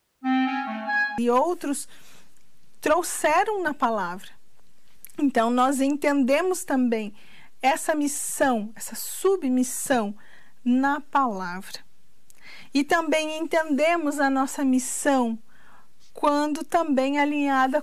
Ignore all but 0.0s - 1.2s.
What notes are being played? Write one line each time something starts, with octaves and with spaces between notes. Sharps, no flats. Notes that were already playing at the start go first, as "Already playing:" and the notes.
C4
C#4
A3
G#5